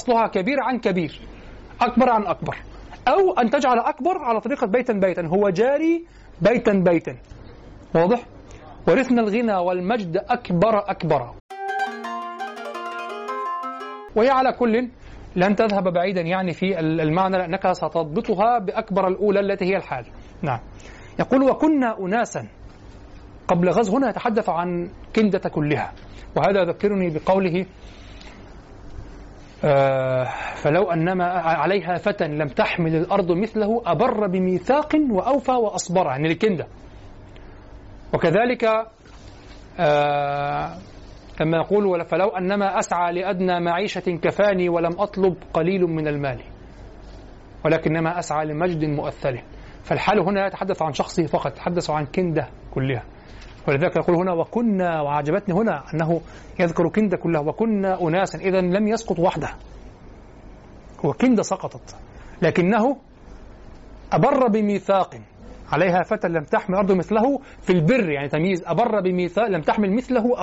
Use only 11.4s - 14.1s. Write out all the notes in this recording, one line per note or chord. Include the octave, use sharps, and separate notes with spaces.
G4
G#4 G5
G5
A#3 G#5
F4 A#5
A#3
G#4 G5
D#5
A#3 F5
D5
F4 D#5
F5
A#3
D#5
G#4 D#5
C4
F4
C4
G#4 D5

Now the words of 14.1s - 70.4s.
وهي على كل لن تذهب بعيدا يعني في المعنى لأنك ستضبطها بأكبر الأولى التي هي الحال. نعم. يقول وكنا أناسا. قبل غزو هنا يتحدث عن كندة كلها. وهذا يذكرني بقوله فلو أنما عليها فتى لم تحمل الأرض مثله أبر بميثاق وأوفى وأصبر يعني الكندة وكذلك آه لما يقول فلو أنما أسعى لأدنى معيشة كفاني ولم أطلب قليل من المال. ولكنما أسعى لمجد مؤثر. فالحال هنا يتحدث عن شخصه فقط يتحدث عن كندة كلها. ولذلك يقول هنا وكنا وعجبتني هنا أنه يذكر كندة كلها وكنا أناسا إذا لم يسقط وحده. هو كندة سقطت لكنه أبر بميثاق. عليها فتى لم تحمل أرض مثله في البر يعني تمييز أبر بميثاق لم تحمل مثله